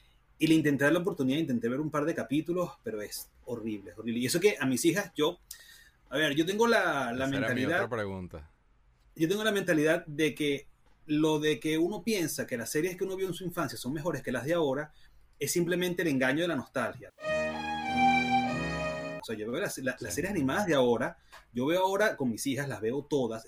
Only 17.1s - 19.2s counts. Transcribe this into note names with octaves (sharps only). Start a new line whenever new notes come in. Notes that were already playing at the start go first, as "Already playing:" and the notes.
D#2 D#3 D#5
G#5
E2 B2 G5
C#2 C#3 E3 D#5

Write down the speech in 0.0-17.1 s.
Y le intenté dar la oportunidad, intenté ver un par de capítulos, pero es horrible, es horrible. Y eso que a mis hijas, yo, a ver, yo tengo la, la mentalidad otra pregunta. yo tengo la mentalidad de que lo de que uno piensa que las series que uno vio en su infancia son mejores que las de ahora es simplemente el engaño de la nostalgia.